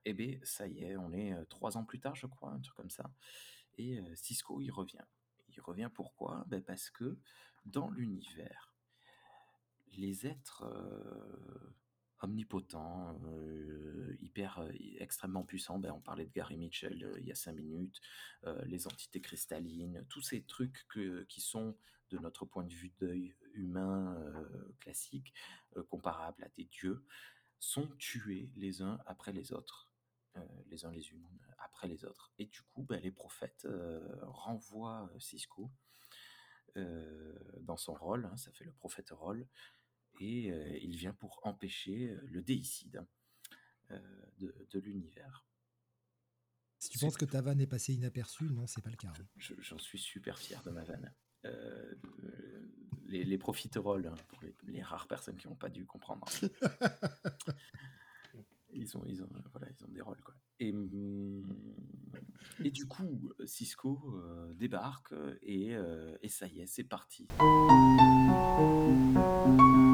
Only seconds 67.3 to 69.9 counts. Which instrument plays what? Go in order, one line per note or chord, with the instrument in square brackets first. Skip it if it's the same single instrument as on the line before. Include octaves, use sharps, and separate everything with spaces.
[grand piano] D#3 B5
C3 A#5
C3 A5
F#3
D#3
C3
F#3
C3
C#6
C3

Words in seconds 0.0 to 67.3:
Eh bien, ça y est, on est trois ans plus tard, je crois, un truc comme ça. Et Cisco, il revient. Il revient pourquoi? Ben Parce que dans l'univers, les êtres euh, omnipotents, euh, hyper euh, extrêmement puissants, ben on parlait de Gary Mitchell il y a cinq minutes, les entités cristallines, tous ces trucs qui sont de notre point de vue d'œil humain classique, comparables à des dieux, sont tués les uns après les autres les uns les unes après les autres. Et du coup, ben, les prophètes euh, renvoient euh, Cisco dans son rôle, hein, ça fait le prophète rôle, et il vient pour empêcher le déicide de, l'univers. Si tu penses que ta vanne est passée inaperçue, non, c'est pas le cas. Hein. J'en suis super fier de ma vanne. les, les profiteroles, hein, pour les, les, rares personnes qui n'ont pas dû comprendre. Ils ont, ils ont, voilà, ils ont des rôles. Quoi. Et, mm, et du coup, Cisco euh, débarque et, euh, et, ça y est, c'est parti.